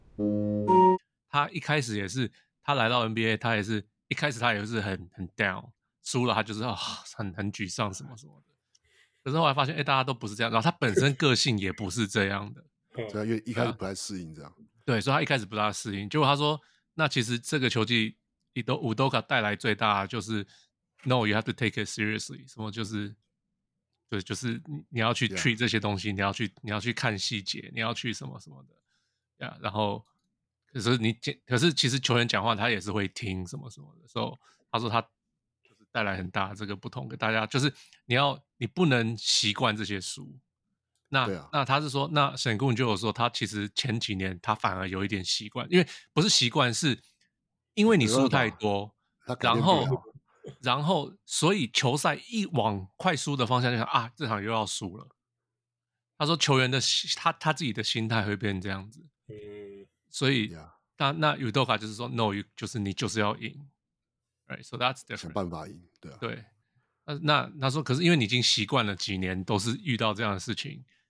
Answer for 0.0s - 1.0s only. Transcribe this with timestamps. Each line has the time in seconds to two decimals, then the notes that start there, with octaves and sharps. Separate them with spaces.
0.19 G#2
0.68 F#3 A#5